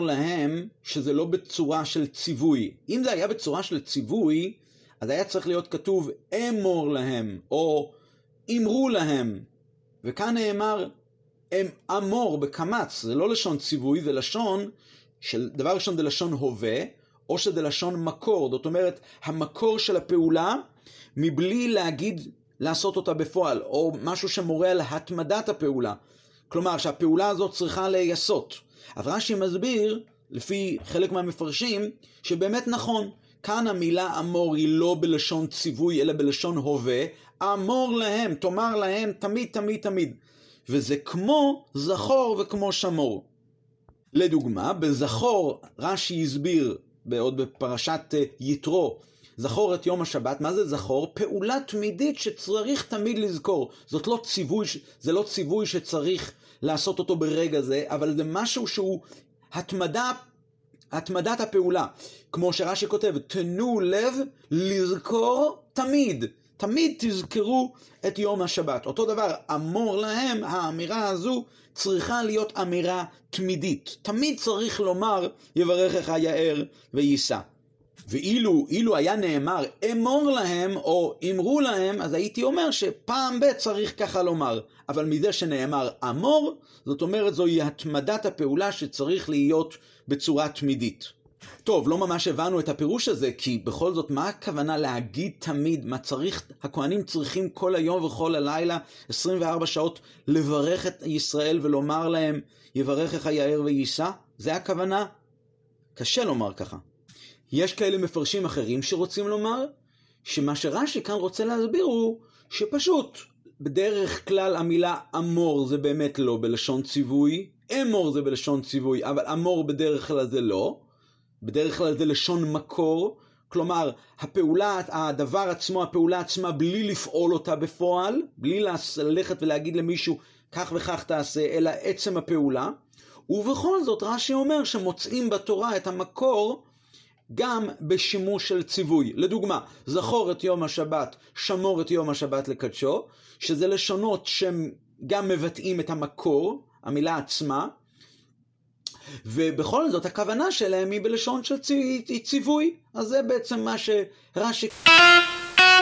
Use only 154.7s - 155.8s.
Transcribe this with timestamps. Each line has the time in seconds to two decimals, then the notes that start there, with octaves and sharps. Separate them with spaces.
154.87 E4
154.98 F4
155.59 F#4